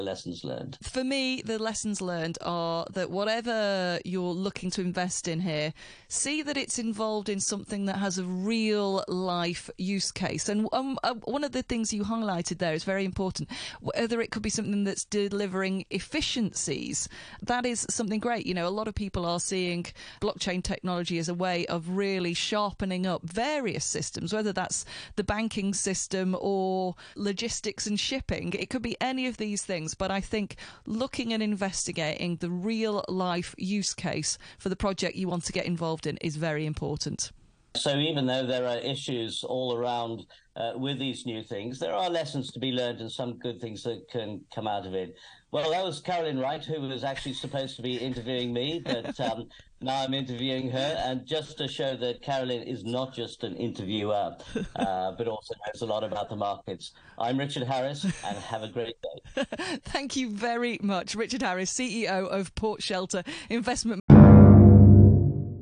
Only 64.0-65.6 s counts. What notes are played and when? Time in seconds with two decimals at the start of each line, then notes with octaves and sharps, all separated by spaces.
64.10 G1 C#2 G2 A#2